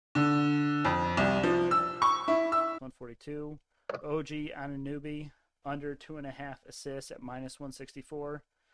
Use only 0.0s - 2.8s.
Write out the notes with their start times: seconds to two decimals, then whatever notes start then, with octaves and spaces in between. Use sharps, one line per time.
0.15 D3
0.85 F2
1.17 C2
1.43 F3
1.71 E6
2.02 C#6
2.28 E4
2.52 E6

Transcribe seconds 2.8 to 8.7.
142. OG Anunoby under 2.5 assists at minus 164.